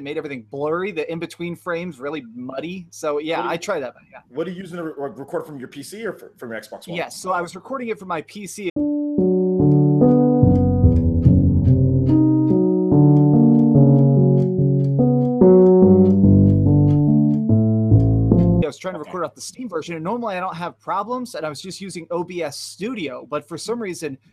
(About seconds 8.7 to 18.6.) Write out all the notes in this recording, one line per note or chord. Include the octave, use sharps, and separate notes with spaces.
D4
F#3
D3
B3
F#1
E2
F#1
C3
D#4
F#3
D3
A#3
C#3
F#3
C#3
B3
F#3
G2
G1
D3
A3
A2
A1
F3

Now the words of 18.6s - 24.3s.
I was trying to Okay. record off the Steam version, and normally I don't have problems, and I was just using OBS Studio. But for some reason,